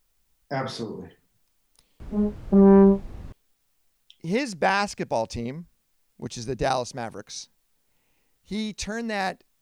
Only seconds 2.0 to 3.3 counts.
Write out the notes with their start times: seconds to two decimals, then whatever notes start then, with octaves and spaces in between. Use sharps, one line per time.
2.12 G#3
2.52 G3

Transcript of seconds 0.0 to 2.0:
Absolutely.